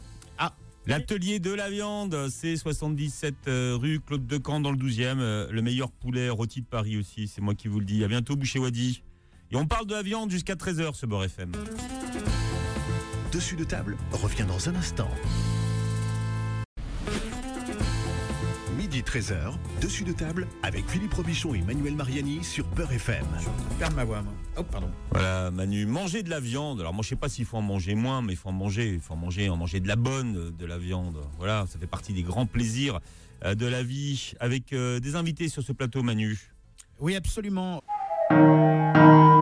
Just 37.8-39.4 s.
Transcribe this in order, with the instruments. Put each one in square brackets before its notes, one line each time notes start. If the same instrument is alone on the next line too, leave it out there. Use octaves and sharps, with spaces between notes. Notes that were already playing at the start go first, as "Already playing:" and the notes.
[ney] G#5
G5
E5
D#5
[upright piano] D#3 [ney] C#5
[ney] E5
G5
G#5
[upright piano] D#3 [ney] B5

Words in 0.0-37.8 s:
L'atelier de la viande, c'est 77 euh, rue Claude Decamp dans le 12e. euh, le meilleur poulet rôti de Paris aussi, c'est moi qui vous le dis. À bientôt, Boucher Wadi. Et on parle de la viande jusqu'à 13h, ce Beurre FM. Dessus de table revient dans un instant. 13h, dessus de table avec Philippe Robichon et Manuel Mariani sur Peur FM. Ferme ma voix, moi. Oh, pardon. Voilà, Manu, manger de la viande. Alors moi, je sais pas s'il faut en manger moins, mais il faut en manger. Il faut en manger, en manger de la bonne, euh, de la viande. Voilà, ça fait partie des grands plaisirs euh, de la vie. Avec euh, des invités sur ce plateau, Manu. Oui, absolument.